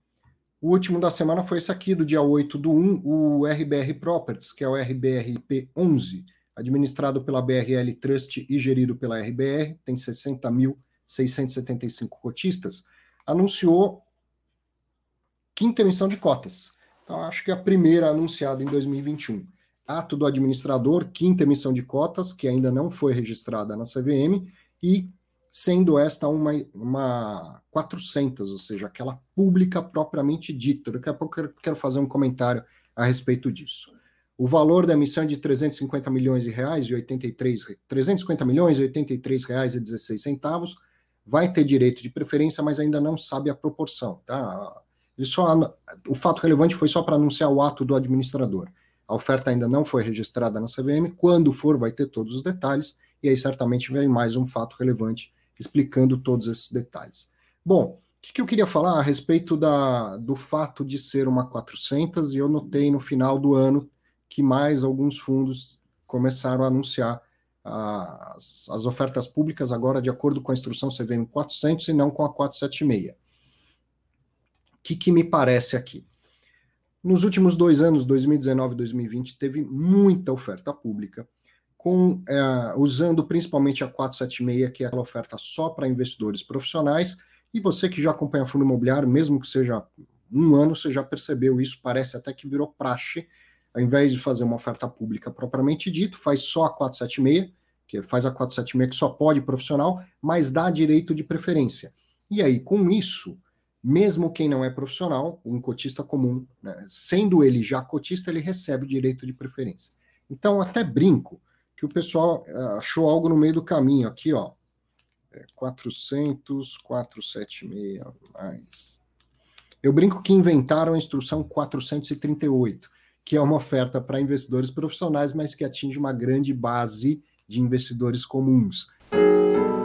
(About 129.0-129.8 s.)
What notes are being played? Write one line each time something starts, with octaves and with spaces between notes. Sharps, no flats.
D#3 F#3 A#3 G#4
B2 G3 B3 A4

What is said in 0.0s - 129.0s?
O último da semana foi esse aqui, do dia 8 do 1, o RBR Properties, que é o RBRP 11, administrado pela BRL Trust e gerido pela RBR, tem 60.675 cotistas, anunciou quinta emissão de cotas. Então, acho que é a primeira anunciada em 2021 ato do administrador, quinta emissão de cotas, que ainda não foi registrada na CVM, e sendo esta uma, uma 400, ou seja, aquela pública propriamente dita. Daqui a pouco eu quero fazer um comentário a respeito disso. O valor da emissão é de 350 milhões de reais e 83 350 milhões e 83 reais e 16 centavos. Vai ter direito de preferência, mas ainda não sabe a proporção, tá? Ele só o fato relevante foi só para anunciar o ato do administrador. A oferta ainda não foi registrada na CVM. Quando for, vai ter todos os detalhes. E aí, certamente, vem mais um fato relevante explicando todos esses detalhes. Bom, o que, eu queria falar a respeito da, do fato de ser uma 400? E eu notei no final do ano que mais alguns fundos começaram a anunciar as, as ofertas públicas agora de acordo com a instrução CVM 400 e não com a 476. O que, que me parece aqui? Nos últimos dois anos, 2019 e 2020, teve muita oferta pública, com é, usando principalmente a 476, que é aquela oferta só para investidores profissionais. E você que já acompanha fundo imobiliário, mesmo que seja um ano, você já percebeu isso, parece até que virou praxe. Ao invés de fazer uma oferta pública propriamente dito, faz só a 476, que faz a 476 que só pode profissional, mas dá direito de preferência. E aí, com isso, mesmo quem não é profissional, um cotista comum, né, sendo ele já cotista, ele recebe o direito de preferência. Então, até brinco que o pessoal uh, achou algo no meio do caminho aqui, ó. É 400, 476 mais. Eu brinco que inventaram a instrução 438, que é uma oferta para investidores profissionais, mas que atinge uma grande base de investidores comuns.